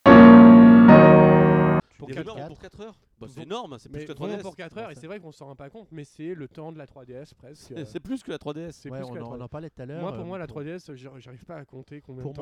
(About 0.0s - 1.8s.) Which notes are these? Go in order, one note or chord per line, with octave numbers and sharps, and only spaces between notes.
C2 A#2 F3 A#3 C#4 C#5
D#2 D#3 F#3 D#4 D#5